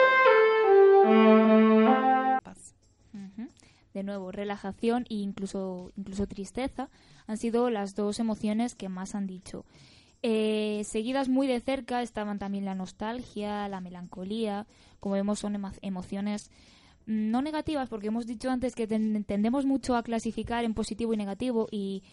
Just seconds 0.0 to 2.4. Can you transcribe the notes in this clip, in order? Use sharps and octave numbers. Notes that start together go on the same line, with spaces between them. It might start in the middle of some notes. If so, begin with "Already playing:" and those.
Already playing: C5
A4
G4
A3
A3
C4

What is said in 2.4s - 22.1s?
paz. De nuevo, relajación e incluso, incluso tristeza han sido las dos emociones que más han dicho. Eh, seguidas muy de cerca estaban también la nostalgia, la melancolía. Como vemos, son emo- emociones mm, no negativas, porque hemos dicho antes que ten- tendemos mucho a clasificar en positivo y negativo, y